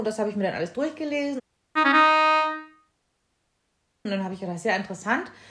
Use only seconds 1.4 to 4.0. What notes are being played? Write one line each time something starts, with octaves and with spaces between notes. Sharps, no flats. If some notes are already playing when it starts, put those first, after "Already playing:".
D#4
C#4
D#4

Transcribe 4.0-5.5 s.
Und dann habe ich gedacht, sehr interessant.